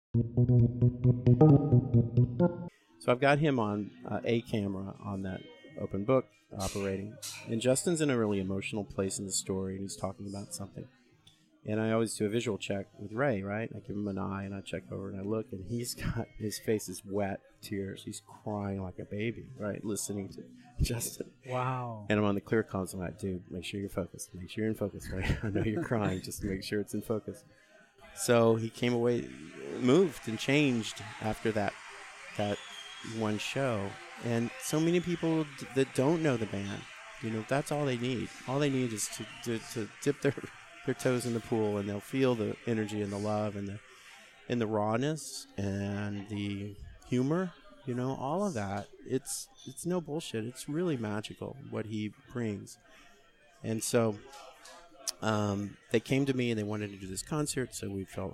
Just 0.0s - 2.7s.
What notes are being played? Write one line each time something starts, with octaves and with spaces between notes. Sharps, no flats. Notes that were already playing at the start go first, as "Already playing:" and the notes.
A#2
B2
B2
A#2
B2
B2
B2
D#3
C#3
B2
A#2
B2
F3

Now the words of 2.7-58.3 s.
So I've got him on uh, a camera on that open book operating. And Justin's in a really emotional place in the story, and he's talking about something. And I always do a visual check with Ray, right? I give him an eye, and I check over, and I look, and he's got his face is wet, tears. He's crying like a baby, right? Listening to Justin. Wow. And I'm on the clear comms. I'm like, dude, make sure you're focused. Make sure you're in focus, right? I know you're crying. Just make sure it's in focus. So he came away moved and changed after that that one show. And so many people d- that don't know the band, you know, that's all they need. All they need is to, to, to dip their their toes in the pool, and they'll feel the energy and the love and the and the rawness and the humor. You know, all of that. It's it's no bullshit. It's really magical what he brings. And so um, they came to me and they wanted to do this concert, so we felt